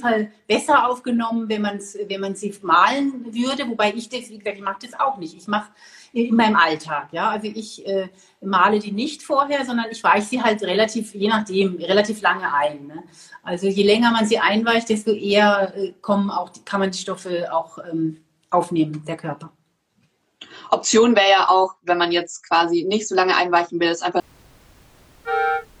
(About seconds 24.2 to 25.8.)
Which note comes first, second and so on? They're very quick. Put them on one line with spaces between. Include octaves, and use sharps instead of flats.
A#4 G5 A4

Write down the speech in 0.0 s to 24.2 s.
Fall besser aufgenommen, wenn man wenn man sie mahlen würde. Wobei ich das, wie gesagt, ich mache das auch nicht. Ich mache in meinem Alltag. Ja, also ich äh, male die nicht vorher, sondern ich weiche sie halt relativ, je nachdem, relativ lange ein. Ne? Also je länger man sie einweicht, desto eher äh, kommen auch, kann man die Stoffe auch ähm, aufnehmen, der Körper. Option wäre ja auch, wenn man jetzt quasi nicht so lange einweichen will, es einfach